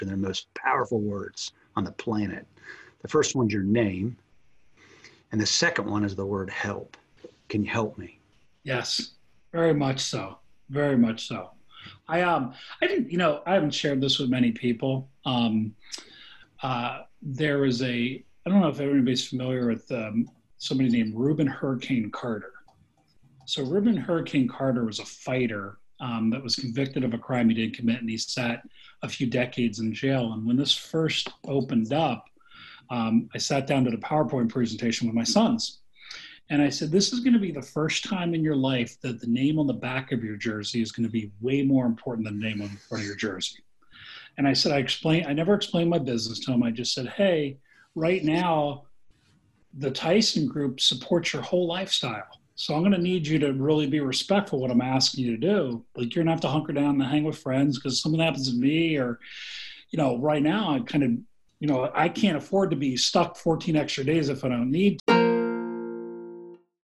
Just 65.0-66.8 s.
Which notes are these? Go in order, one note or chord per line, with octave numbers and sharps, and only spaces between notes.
F3 A#3 A#4